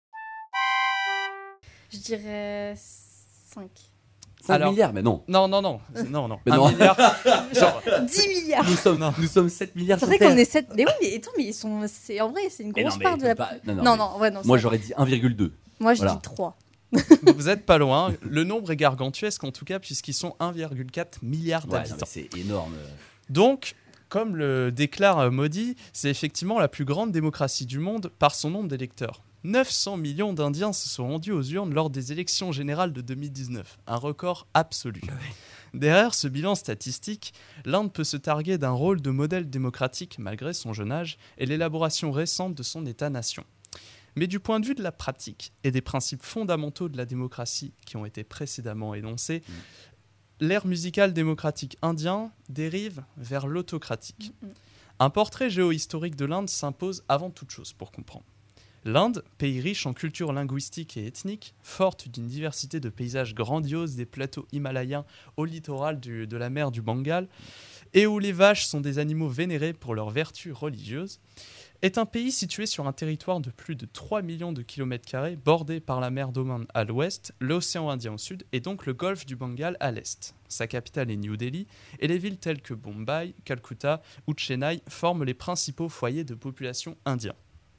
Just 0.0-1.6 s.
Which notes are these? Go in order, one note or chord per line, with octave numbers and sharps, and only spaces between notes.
A5
G5 B5 C6
G4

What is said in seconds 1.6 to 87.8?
Je dirais 5. 5 Alors- milliards, mais non. Non, non, non, non, non. Mais un non. milliard. genre, 10 milliards Nous sommes, Non. nous sommes 7 milliards C'est vrai qu'on est 7. Mais oui, mais attends, mais ils sont. c'est- En vrai, c'est une grosse non, part de la. pas- non, non, non, mais- ouais, non. Moi j'aurais dit 1,2. Moi, je voilà. dis 3. vous êtes pas loin. Le nombre est gargantuesque en tout cas, puisqu'ils sont 1,4 milliard Ouais, d'habitants. c'est énorme. Donc, comme le déclare euh, Modi, c'est effectivement la plus grande démocratie du monde par son nombre d'électeurs. 900 millions d'Indiens se sont rendus aux urnes lors des élections générales de 2019, un record absolu. Derrière ce bilan statistique, l'Inde peut se targuer d'un rôle de modèle démocratique malgré son jeune âge et l'élaboration récente de son État-nation. Mais du point de vue de la pratique et des principes fondamentaux de la démocratie qui ont été précédemment énoncés, l'ère musicale démocratique indien dérive vers l'autocratique. Un portrait géohistorique de l'Inde s'impose avant toute chose pour comprendre. L'Inde, pays riche en culture linguistique et ethnique, forte d'une diversité de paysages grandioses des plateaux himalayens au littoral du- de la mer du Bengale, et où les vaches sont des animaux vénérés pour leurs vertus religieuses, est un pays situé sur un territoire de plus de 3 millions de kilomètres carrés, bordé par la mer d'Oman à l'ouest, l'océan Indien au sud et donc le golfe du Bengale à l'est. Sa capitale est New Delhi et les villes telles que Bombay, Calcutta ou Chennai forment les principaux foyers de population indiens.